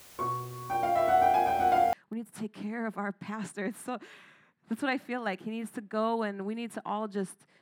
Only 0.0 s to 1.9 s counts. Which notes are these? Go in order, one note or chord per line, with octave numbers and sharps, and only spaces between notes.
B2 C#6
G5
F5
E5
F#5
G5
G#5
G5
F#5
F5